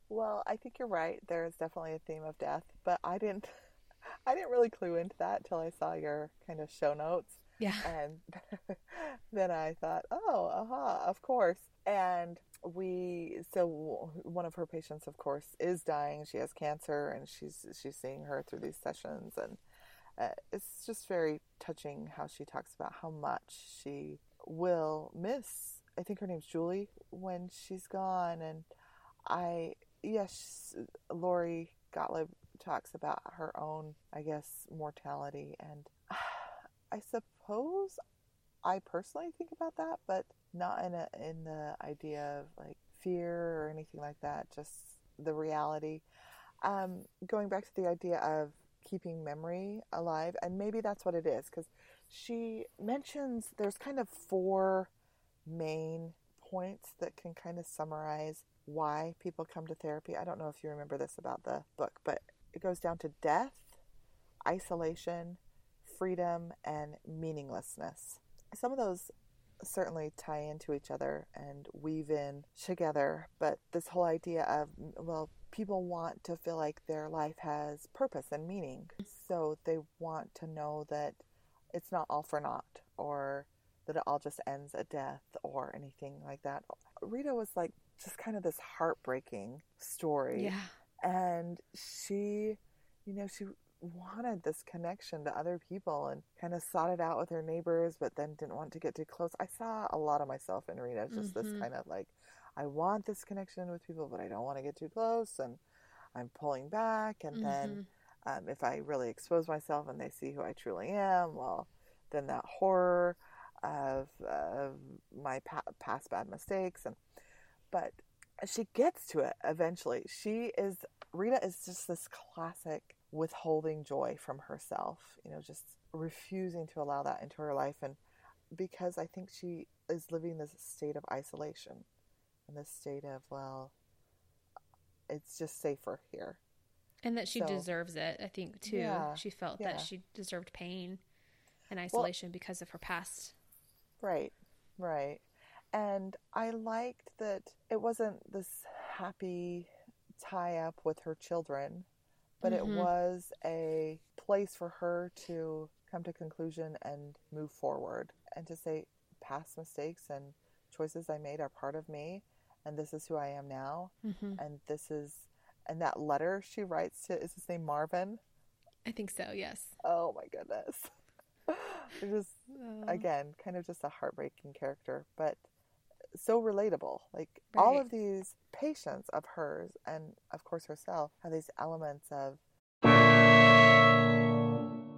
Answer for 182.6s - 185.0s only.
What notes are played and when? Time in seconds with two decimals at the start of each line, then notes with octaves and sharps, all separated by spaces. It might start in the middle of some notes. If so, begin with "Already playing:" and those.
182.84 A#2 D3 C#5 E5